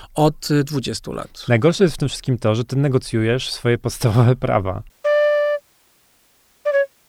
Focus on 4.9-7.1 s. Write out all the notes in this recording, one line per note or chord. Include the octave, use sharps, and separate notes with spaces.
D5
D5
C#5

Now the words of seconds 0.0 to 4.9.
od 20 lat. Najgorsze jest w tym wszystkim to, że ty negocjujesz swoje podstawowe prawa.